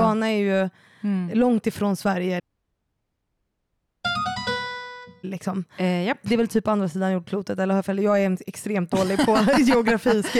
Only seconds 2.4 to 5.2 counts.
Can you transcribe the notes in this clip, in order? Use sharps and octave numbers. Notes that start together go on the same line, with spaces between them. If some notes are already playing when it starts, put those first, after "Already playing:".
F5
D#6
F#5
B5
B4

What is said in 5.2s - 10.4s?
Liksom. Eh, yep. Det är väl typ andra sidan jordklotet, eller Jag är extremt dålig på geografi ska